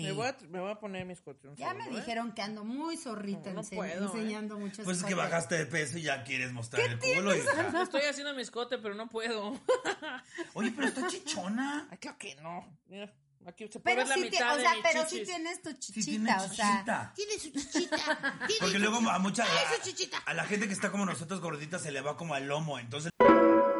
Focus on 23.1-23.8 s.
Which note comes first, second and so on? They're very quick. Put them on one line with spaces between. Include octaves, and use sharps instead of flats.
B4 C#5 E4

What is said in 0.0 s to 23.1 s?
Me voy, a, me voy a poner mi escote. un Ya me ¿eh? dijeron que ando muy zorrita No, no ense- puedo, ¿eh? enseñando mucho Pues es que bajaste de peso y ya quieres mostrar ¿Qué el culo. tienes? hija. Estoy haciendo mi escote, pero no puedo. Oye, pero está chichona. Ay, claro que no. Mira, aquí se puede Pero ver la sí, ti- mitad o de sea, pero sí chichis. tienes tu Sí chichita, tiene o sea. chichita. Tiene su chichita. Porque luego a mucha a la gente que está como nosotros gorditas se le va como al lomo, entonces